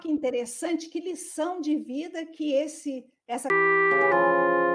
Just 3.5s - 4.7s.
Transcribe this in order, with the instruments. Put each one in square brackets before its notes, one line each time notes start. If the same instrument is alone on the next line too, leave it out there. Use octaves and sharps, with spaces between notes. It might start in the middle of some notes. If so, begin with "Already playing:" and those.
Already playing: [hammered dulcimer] E3 [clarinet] G4
[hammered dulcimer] C#3
E3
[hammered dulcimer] F3 [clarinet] F4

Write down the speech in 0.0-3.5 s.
que interessante, que lição de vida que esse essa